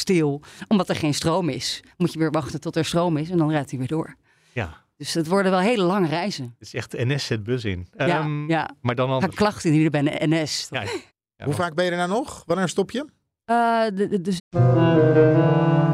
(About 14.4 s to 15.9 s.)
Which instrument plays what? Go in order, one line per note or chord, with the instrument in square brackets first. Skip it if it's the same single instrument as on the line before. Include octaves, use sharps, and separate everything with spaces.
[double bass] B2 [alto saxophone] F3
[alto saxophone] E3
[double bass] C3 [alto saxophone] D#3
[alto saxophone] D#3
[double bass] D3 [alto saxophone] E3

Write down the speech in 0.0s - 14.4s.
stil. Omdat er geen stroom is. Moet je weer wachten tot er stroom is en dan rijdt hij weer door. Ja, Dus het worden wel hele lange reizen. het is echt NS zet bus in. Ja, Ehm, ja. Maar dan anders. klachten indienen bij de NS. Ja, ja. Hoe vaak ben je er nou nog? Wanneer stop je? Eh, de- de- dus